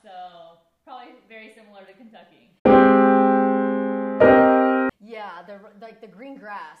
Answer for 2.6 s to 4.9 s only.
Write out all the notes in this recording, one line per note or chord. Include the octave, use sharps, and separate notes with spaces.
G#3 C4 G4
C4 G4 A#4 D#5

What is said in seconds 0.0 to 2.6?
So probably very similar to Kentucky.